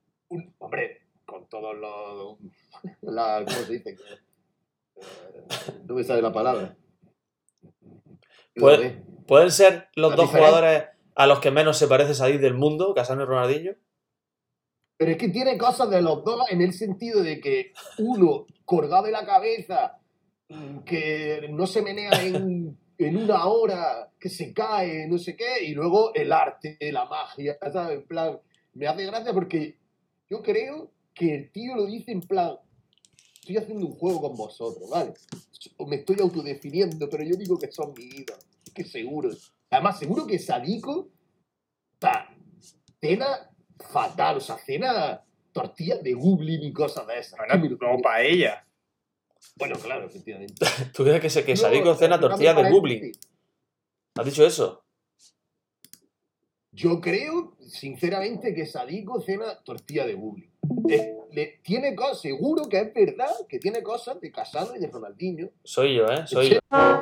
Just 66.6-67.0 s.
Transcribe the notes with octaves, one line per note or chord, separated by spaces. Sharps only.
B2 D#3 C#4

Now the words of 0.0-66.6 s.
un, hombre, con todos los... La, ¿Cómo se dice? Eh, no me sale la palabra. Puede- ¿Pueden ser los dos diferencia- jugadores a los que menos se parece Sadik del mundo, Casano y Ronaldinho? Pero es que tiene cosas de los dos en el sentido de que uno colgado de la cabeza, mm, que no se menea en, en una hora, que se cae, no sé qué, y luego el arte, la magia, ¿sabes? En plan, me hace gracia porque yo creo que el tío lo dice en plan, estoy haciendo un juego con vosotros, ¿vale? O me estoy autodefiniendo, pero yo digo que son mi ídolo, que seguro. Además, seguro que Sadico, o sea, cena fatal, o sea, cena tortillas de Gublin y cosas de esas. Bueno, ¿Qué me- como paella. Bueno, claro, efectivamente. ¿Tú crees que, se, que No, Sadik cena cerrando tortillas de Dublín? ¿Has dicho eso? Yo creo, sinceramente, que Sadico cena tortilla de. Eh, le- tiene cosas, seguro que es verdad que tiene cosas de Casano y de Ronaldinho. Soy yo, ¿eh? En Soy yo.